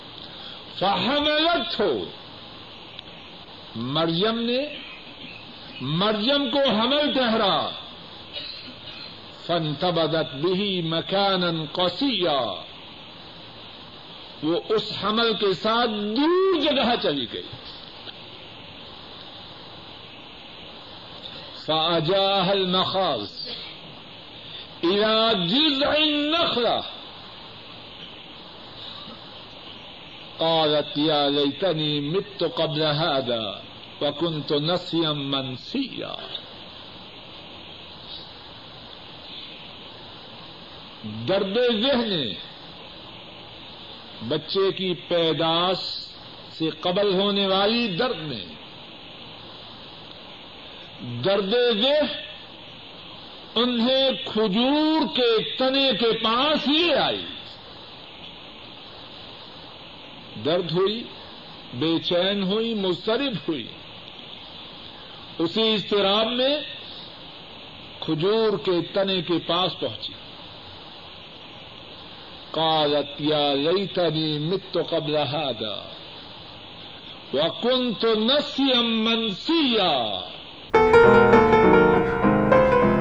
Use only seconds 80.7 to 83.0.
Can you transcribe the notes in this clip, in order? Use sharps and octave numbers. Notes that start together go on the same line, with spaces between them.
E2 A4
A#4
B2 G#3
A#4
D#2 A4
A4
D#3 F#3
A#4
C2
C3 D#3 G#3
C#2 C5
B4
C3 F3 G#3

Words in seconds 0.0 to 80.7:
فہملت ہو مریم نے مریم کو حمل ٹہرا فن تبدت بھی مکان کوسیا وہ اس حمل کے ساتھ دور جگہ چلی گئی۔ فاجاہ المخاض الى جذع النخلة قالت یا لیتنی مت قبل هذا۔ وكنت نسيا منسيا. درد ذہن بچے کی پیداش سے قبل ہونے والی درد میں. درد ذہن انہیں کھجور کے تنے کے پاس ہی آئی. درد ہوئی، بے چین ہوئی مسترب ہوئی. اسی اضطراب میں کھجور کے تنے کے پاس پہنچی۔ قالت، یا لیتنی مت قبل هذا وكنت نسيا منسيا